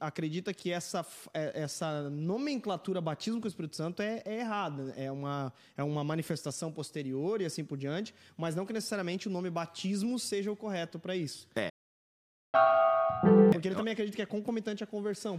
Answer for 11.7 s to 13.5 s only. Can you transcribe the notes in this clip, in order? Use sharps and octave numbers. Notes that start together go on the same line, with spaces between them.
E5 F#5 G5 C#6 D#6 F6
F3 G3 G4 A4 B4